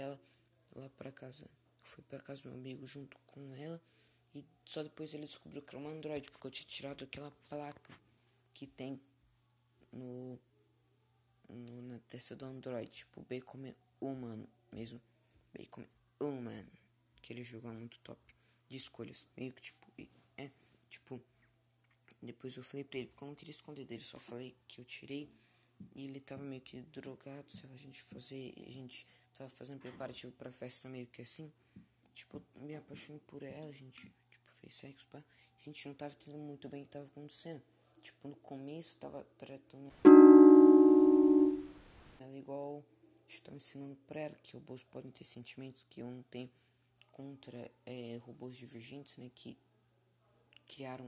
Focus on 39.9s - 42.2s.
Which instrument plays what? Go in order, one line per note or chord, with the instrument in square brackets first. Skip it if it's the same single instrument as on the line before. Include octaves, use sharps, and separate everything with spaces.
[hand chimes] D4 D#4 F#4